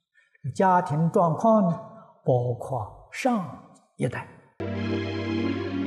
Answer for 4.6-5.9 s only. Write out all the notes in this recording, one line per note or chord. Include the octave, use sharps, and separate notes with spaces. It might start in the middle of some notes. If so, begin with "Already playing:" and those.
Already playing: G2 G3 A#3 E4
G#5 C6
G2 G3 C#4 F4